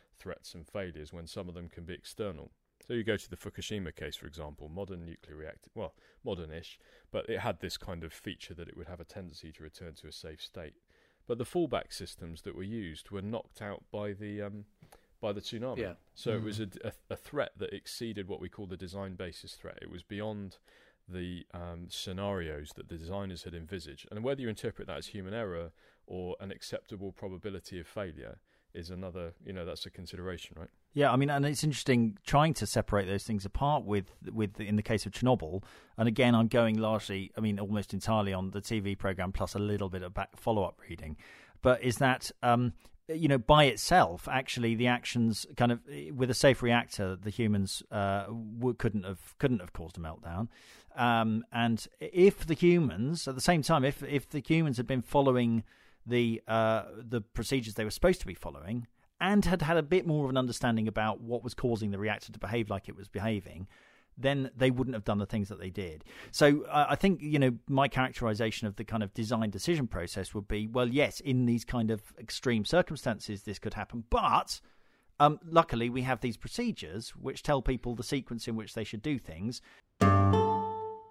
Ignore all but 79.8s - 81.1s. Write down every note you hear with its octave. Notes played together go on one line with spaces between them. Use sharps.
G2
A4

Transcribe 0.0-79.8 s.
threats and failures when some of them can be external so you go to the Fukushima case, for example, modern nuclear reactor, well, modern-ish, but it had this kind of feature that it would have a tendency to return to a safe state. But the fallback systems that were used were knocked out by the um, by the tsunami. Yeah. So it was a, a, a threat that exceeded what we call the design basis threat. It was beyond the um, scenarios that the designers had envisaged. And whether you interpret that as human error or an acceptable probability of failure is another, you know, that's a consideration, right? Yeah, I mean, and it's interesting trying to separate those things apart with with in the case of Chernobyl. And again, I'm going largely, I mean, almost entirely on the TV program plus a little bit of back follow up reading. But is that um, you know by itself actually the actions kind of with a safe reactor the humans uh, couldn't have couldn't have caused a meltdown. Um, and if the humans at the same time if if the humans had been following the uh, the procedures they were supposed to be following and had had a bit more of an understanding about what was causing the reactor to behave like it was behaving, then they wouldn't have done the things that they did. So I think you know my characterization of the kind of design decision process would be well, yes, in these kind of extreme circumstances, this could happen, but. Um, luckily, we have these procedures which tell people the sequence in which they should do things.